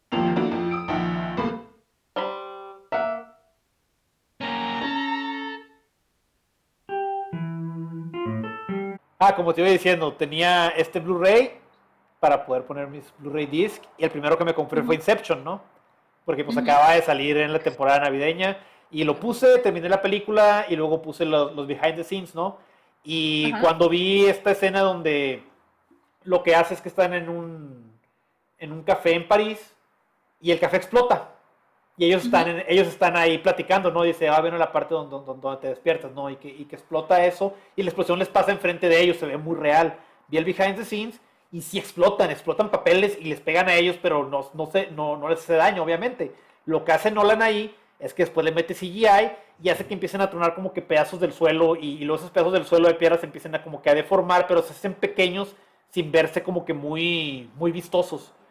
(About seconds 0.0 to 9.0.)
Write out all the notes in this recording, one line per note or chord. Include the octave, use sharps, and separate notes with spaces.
G#1 D#2 F3 A#3 C4 F7
A3 A#3 D4 E4 F#4
F2 F3
D#6 E6 D7
A#1 D#3 F3 E5 F#5
C2 A3 A#3 B5
G3 C5 B5
A#3 E5 F#5
A#3 C#4 A#5
C#4 A4
G4
E3
F4
A2
A4
G3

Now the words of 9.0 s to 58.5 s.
Ah, como te iba diciendo, tenía este Blu-ray para poder poner mis Blu-ray disc y el primero que me compré fue Inception, ¿no? Porque pues acaba de salir en la temporada navideña y lo puse, terminé la película y luego puse los, los behind the scenes, ¿no? Y cuando vi esta escena donde lo que hace es que están en un, en un café en París y el café explota. Y ellos están, ellos están ahí platicando, ¿no? Dice, ah, bueno, la parte donde, donde, te despiertas, ¿no? Y que, y que, explota eso y la explosión les pasa enfrente de ellos, se ve muy real. Vi el behind the scenes y sí explotan, explotan papeles y les pegan a ellos, pero no, no, se, no, no les hace daño, obviamente. Lo que hace Nolan ahí es que después le mete CGI y hace que empiecen a tronar como que pedazos del suelo y, y luego esos pedazos del suelo de piedras se empiezan a como que a deformar, pero se hacen pequeños sin verse como que muy, muy vistosos.